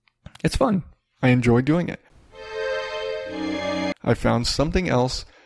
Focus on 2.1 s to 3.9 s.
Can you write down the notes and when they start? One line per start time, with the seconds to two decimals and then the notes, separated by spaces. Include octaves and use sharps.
2.28 A4 C5 D#5 G6
3.23 F#2 D#4 D5 G#5 G#6 C7